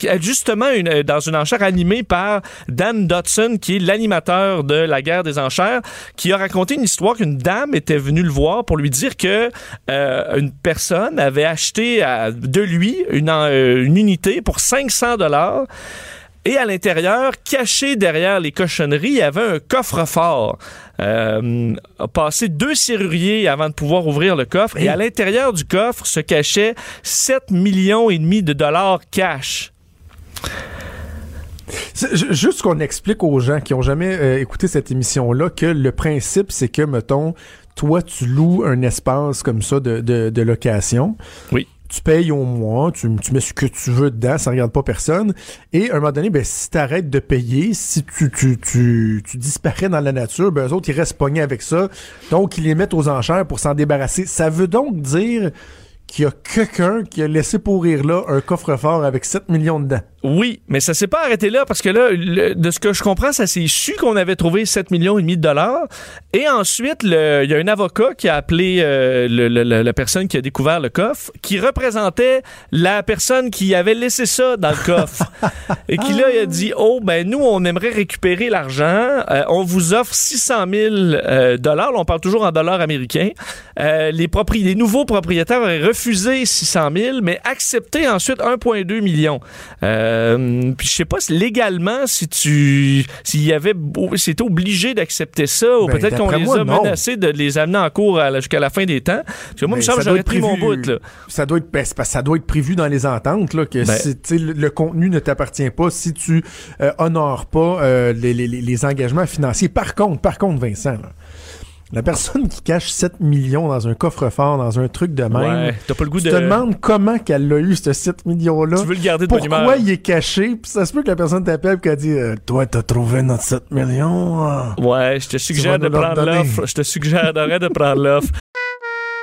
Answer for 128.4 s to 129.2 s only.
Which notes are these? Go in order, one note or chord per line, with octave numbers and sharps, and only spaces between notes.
B4
A#4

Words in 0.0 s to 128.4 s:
Justement, une- dans une enchère animée par Dan Dodson, qui est l'animateur de la guerre des enchères, qui a raconté une histoire qu'une dame était venue le voir pour lui dire que euh, une personne avait acheté de lui une, euh, une unité pour 500 dollars. Et à l'intérieur, caché derrière les cochonneries, il y avait un coffre-fort. Euh, a passé deux serruriers avant de pouvoir ouvrir le coffre. Et à l'intérieur du coffre se cachait 7 millions et demi de dollars cash. Juste qu'on explique aux gens qui ont jamais euh, écouté cette émission-là que le principe, c'est que, mettons, toi, tu loues un espace comme ça de, de, de location. Oui. Tu payes au mois, tu, tu mets ce que tu veux dedans, ça regarde pas personne. Et à un moment donné, ben, si t'arrêtes de payer, si tu, tu, tu, tu disparais dans la nature, ben, eux autres, ils restent pognés avec ça. Donc, ils les mettent aux enchères pour s'en débarrasser. Ça veut donc dire qu'il y a quelqu'un qui a laissé pourrir là un coffre-fort avec 7 millions dedans. Oui, mais ça s'est pas arrêté là parce que là, le- de ce que je comprends, ça s'est su qu'on avait trouvé 7 millions et demi de dollars. Et ensuite, il y a un avocat qui a appelé euh, le- le- le- la personne qui a découvert le coffre, qui représentait la personne qui avait laissé ça dans le coffre. et qui là, il a dit, oh, ben nous, on aimerait récupérer l'argent. Euh, on vous offre 600 000 euh, dollars. On parle toujours en dollars américains. Euh, les, propri- les nouveaux propriétaires auraient refusé 600 000, mais accepté ensuite 1,2 million. Euh, puis je sais pas si légalement si tu s'il y avait t'es obligé d'accepter ça ou Ben, peut-être qu'on les moi, a non. menacés de les amener en cours jusqu'à la fin des temps. Parce que moi, Ben, me semble ça que doit j'aurais être pris mon prévu. bout là. Ça doit être ben, ça doit être prévu dans les ententes là que Ben- si, le, le contenu ne t'appartient pas si tu euh, honores pas euh, les, les- les- les engagements financiers. Par contre, par contre, Vincent, là, la personne qui cache 7 millions dans un coffre-fort, dans un truc de même, Ouais, t'as pas le goût tu de te demandes comment qu'elle l'a eu, ce 7 millions-là. tu veux le garder de bonne. Pourquoi il est caché? Puis ça se peut que la personne t'appelle et qu'elle dit euh, Toi, t'as trouvé notre 7 millions. ah. Ouais, je te suggère de prendre l'offre. Je te suggérerais de prendre l'offre.